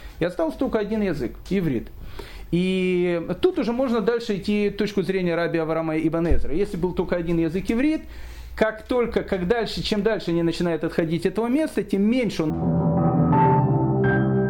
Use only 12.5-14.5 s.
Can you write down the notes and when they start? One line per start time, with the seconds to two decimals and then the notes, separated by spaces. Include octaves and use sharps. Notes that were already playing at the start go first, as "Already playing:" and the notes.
Already playing: E2
12.61 F1
12.79 F1
12.97 E2
13.14 D3
13.32 C3 A5
13.50 G3
13.68 C2
13.86 G3
14.04 C2 G6
14.21 G3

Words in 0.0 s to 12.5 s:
и остался только один язык– иврит. И тут уже можно дальше идти точку зрения раби Авраама и Банезра. Если был только один язык иврит, как только, как дальше, чем дальше они начинают отходить от этого места, тем меньше он